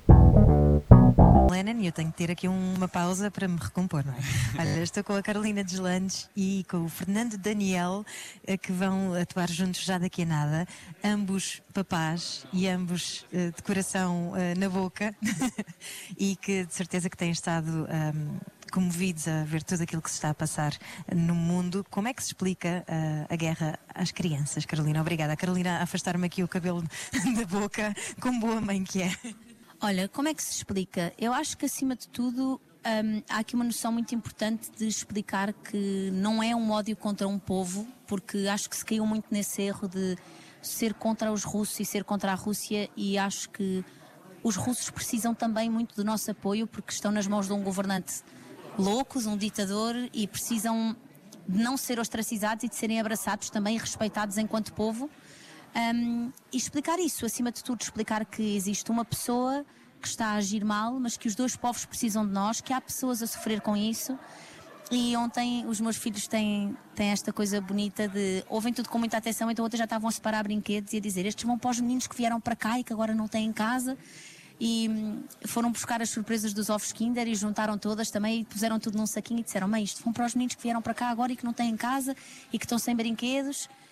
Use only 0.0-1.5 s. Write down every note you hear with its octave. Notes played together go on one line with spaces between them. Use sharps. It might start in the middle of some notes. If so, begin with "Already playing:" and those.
B1 E2 G2
D1 G#3
D2 D3
D#1 B2 F#3 B3
F1 A#1 E2
C2